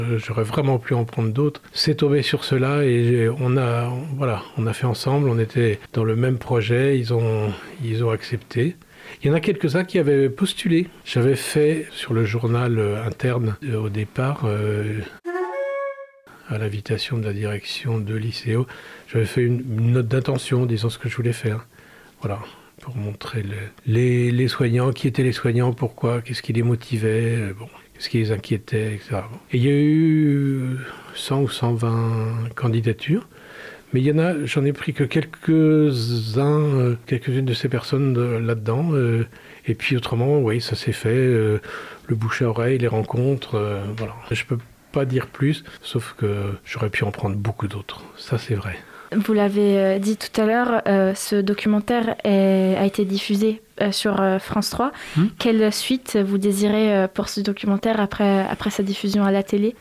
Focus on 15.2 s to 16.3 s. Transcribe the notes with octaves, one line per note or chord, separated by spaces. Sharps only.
F4
F#4
A5
C#5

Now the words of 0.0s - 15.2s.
j'aurais vraiment pu en prendre d'autres. C'est tombé sur cela et on a, voilà, on a fait ensemble, on était dans le même projet, ils ont, ils ont accepté. Il y en a quelques-uns qui avaient postulé. J'avais fait sur le journal euh, interne euh, au départ, euh,